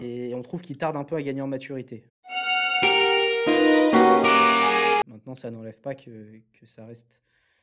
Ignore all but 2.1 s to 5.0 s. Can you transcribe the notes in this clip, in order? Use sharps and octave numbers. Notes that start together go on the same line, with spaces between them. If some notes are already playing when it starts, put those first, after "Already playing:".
F#5 F6 C#7
G4 A#4
D#4 F4 B4 D#5
A#3 C#4 F#4 G4
A#4 F#5 D6
G#4